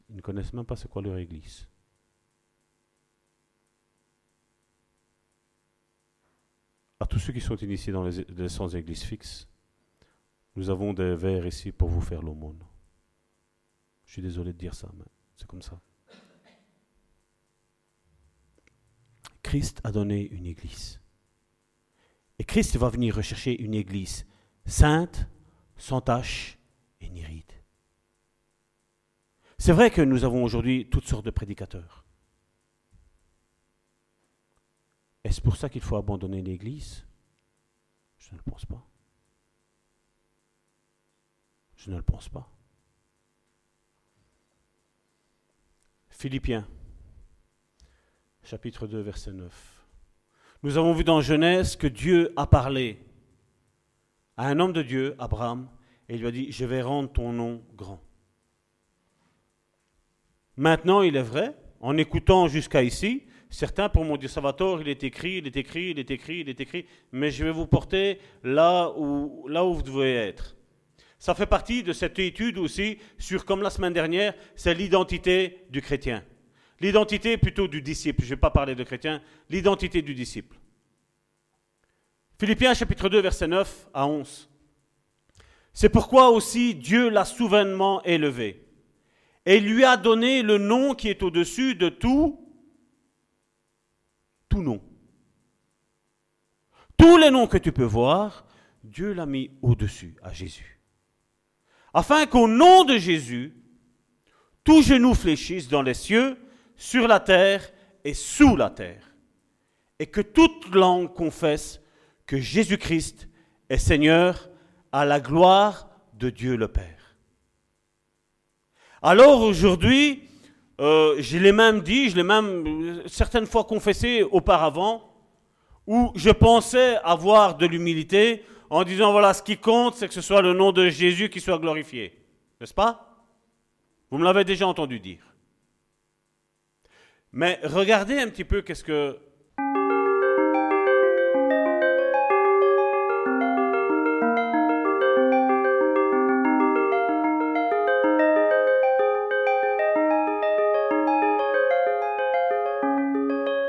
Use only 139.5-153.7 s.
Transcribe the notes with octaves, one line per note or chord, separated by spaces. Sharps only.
C#4
G4
A#4
G4
C5
D#4
G5
G4
C5
F4
C5
C#4
D#5
F4
C5
C#5
G#5
G4
G4
C#5
G#5
G4
A#4
C4
F5
G4
A#4
D#4
A#4
A#3
F5
D#4
A#4
G4
C5
C4
G5
G4
C5
D#4
G4
C4
C4
D#4
G4
A#4
F5
D#4
D#4
A#4
F5
G#4
C5
D#4
D#5
G#4
C5
C5
G5
G#4
G#4
C5
G5
G#4
D#5
D#4
G#5
G#4
D#5
G#4
C#5
D#4
G#5
G#4
C#5
C5
F5
G#4
G#5
C5
F5
G#4
C#5
C#4
C#4
G#4
C#5
C#5